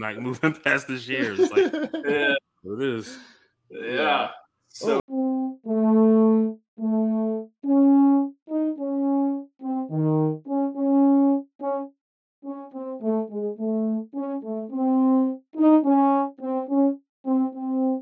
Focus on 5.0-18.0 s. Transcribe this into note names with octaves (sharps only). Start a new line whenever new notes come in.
C4
A3
A3
C#4
D#4
C#4
C4
D#3
C#4
C#4
C#4
C#4
C4
A3
G#3
A3
C#4
A3
C4
D#4
C#4
C4
C#4
C4
C4